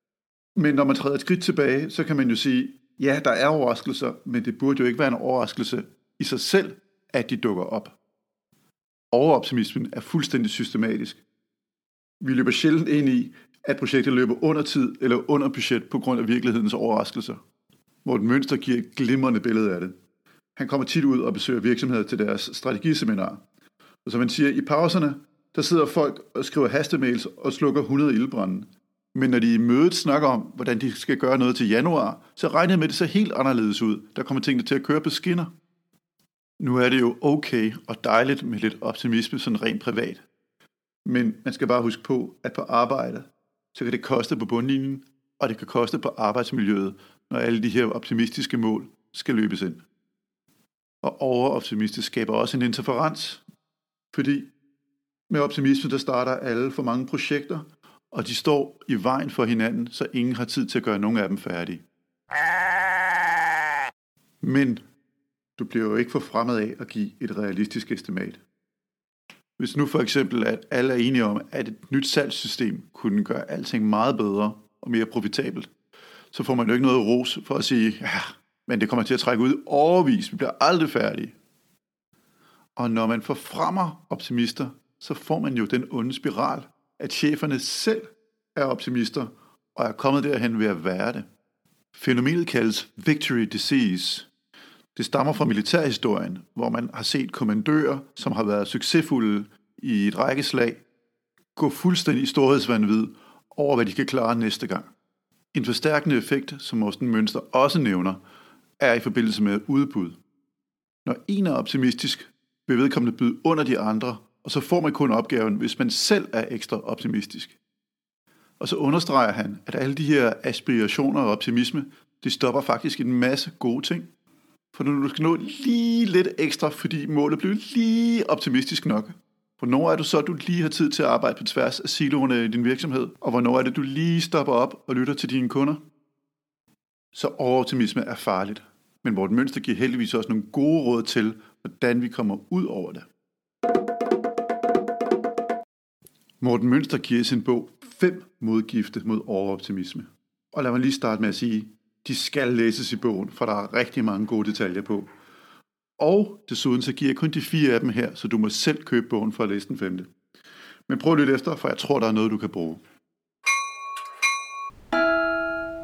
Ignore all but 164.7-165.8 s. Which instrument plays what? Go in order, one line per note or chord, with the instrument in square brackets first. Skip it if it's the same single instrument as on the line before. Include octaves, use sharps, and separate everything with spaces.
[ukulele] E4 [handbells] G#5 F6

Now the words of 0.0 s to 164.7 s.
Men når man træder et skridt tilbage, så kan man jo sige, ja, der er overraskelser, men det burde jo ikke være en overraskelse i sig selv, at de dukker op. Overoptimismen er fuldstændig systematisk. Vi løber sjældent ind i, at projektet løber under tid eller under budget på grund af virkelighedens overraskelser. Morten Mønster giver et glimrende billede af det. Han kommer tit ud og besøger virksomheder til deres strategiseminar. Og som han siger, i pauserne, der sidder folk og skriver hastemails og slukker 100 ildbrænde. Men når de i mødet snakker om, hvordan de skal gøre noget til januar, så regner med, at det ser helt anderledes ud. Der kommer tingene til at køre på skinner. Nu er det jo okay og dejligt med lidt optimisme sådan rent privat. Men man skal bare huske på, at på arbejde, så kan det koste på bundlinjen, og det kan koste på arbejdsmiljøet, når alle de her optimistiske mål skal løbes ind. Og overoptimistisk skaber også en interferens, fordi med optimisme, der starter alle for mange projekter, og de står i vejen for hinanden, så ingen har tid til at gøre nogen af dem færdige. Men du bliver jo ikke for fremmed af at give et realistisk estimat. Hvis nu for eksempel, at alle er enige om, at et nyt salgssystem kunne gøre alting meget bedre og mere profitabelt, så får man jo ikke noget ros for at sige, ja, men det kommer til at trække ud overvis, vi bliver aldrig færdige. Og når man forfremmer optimister, så får man jo den onde spiral, at cheferne selv er optimister og er kommet derhen ved at være det. Fænomenet kaldes victory disease. Det stammer fra militærhistorien, hvor man har set kommandører, som har været succesfulde i et rækkeslag, gå fuldstændig i storhedsvandvid over, hvad de kan klare næste gang. En forstærkende effekt, som Morten Mønster også nævner, er i forbindelse med udbud. Når en er optimistisk, vil vedkommende byde under de andre, og så får man kun opgaven, hvis man selv er ekstra optimistisk. Og så understreger han, at alle de her aspirationer og optimisme, det stopper faktisk en masse gode ting. For når du skal nå lige lidt ekstra, fordi målet blev lige optimistisk nok, hvornår er du så, du lige har tid til at arbejde på tværs af siloerne i din virksomhed, og hvornår er det, du lige stopper op og lytter til dine kunder? Så overoptimisme er farligt. Men Morten Mønster giver heldigvis også nogle gode råd til, hvordan vi kommer ud over det. Morten Mønster giver i sin bog fem modgifte mod overoptimisme. Og lad mig lige starte med at sige, de skal læses i bogen, for der er rigtig mange gode detaljer på. Og desuden så giver jeg kun de fire af dem her, så du må selv købe bogen for at læse den femte. Men prøv lidt efter, for jeg tror, der er noget, du kan bruge.